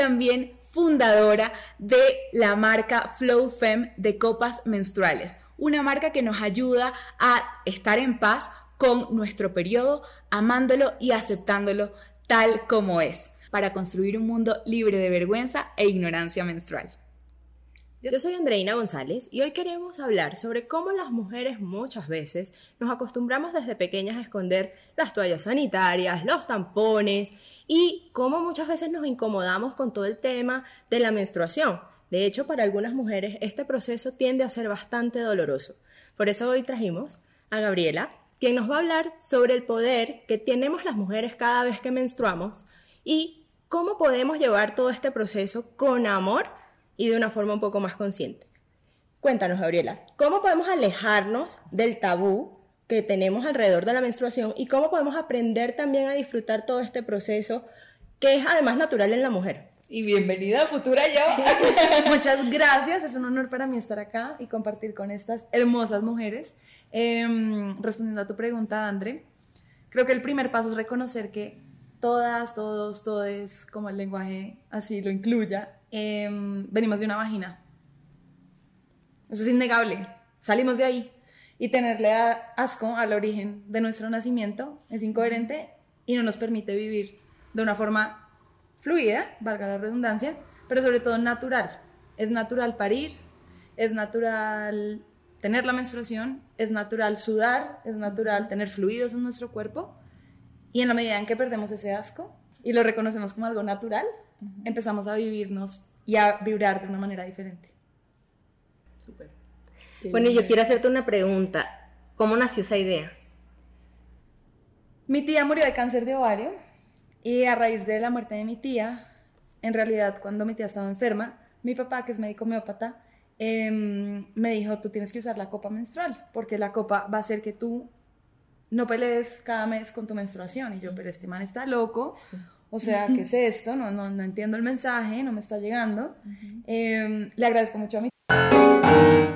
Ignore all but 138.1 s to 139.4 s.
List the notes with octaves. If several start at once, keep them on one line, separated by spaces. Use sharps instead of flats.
F1 F#6
G3 B3 C#4 G#4
E2 G2 D#3